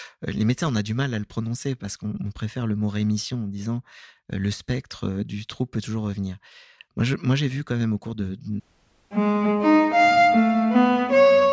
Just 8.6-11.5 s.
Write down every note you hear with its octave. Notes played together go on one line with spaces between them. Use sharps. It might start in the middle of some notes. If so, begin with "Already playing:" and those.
G#3
D#4
F5
A3
B3
C#5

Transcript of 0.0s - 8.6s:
Les médecins, on a du mal à le prononcer parce qu'on préfère le mot rémission en disant le spectre du trouble peut toujours revenir. Moi, j'ai vu quand même au cours de,